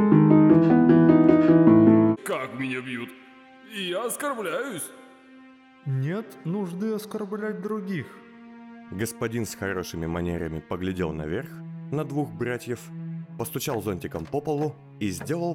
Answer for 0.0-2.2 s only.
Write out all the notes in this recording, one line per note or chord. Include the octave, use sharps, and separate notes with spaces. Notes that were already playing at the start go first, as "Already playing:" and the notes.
Already playing: G#3 A4
D#3
D#4
E3
B3
E3
D#4
D#4
E3
A2
A3